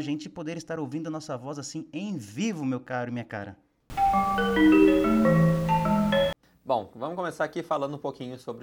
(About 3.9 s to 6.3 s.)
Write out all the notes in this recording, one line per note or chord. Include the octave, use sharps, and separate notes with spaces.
G5
G3
A#4
D#4
G4
C#5
A3
E3
A5
G#3
C#5